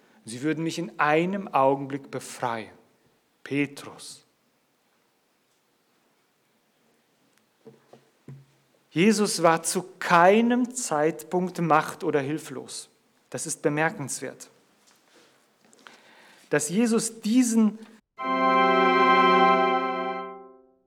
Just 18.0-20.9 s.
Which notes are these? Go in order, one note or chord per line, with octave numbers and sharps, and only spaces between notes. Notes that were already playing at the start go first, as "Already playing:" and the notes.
F#3 C4 G4 E5 G5 C6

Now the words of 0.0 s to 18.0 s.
sie würden mich in einem Augenblick befreien. Petrus. Jesus war zu keinem Zeitpunkt macht- oder hilflos. Das ist bemerkenswert. Dass Jesus diesen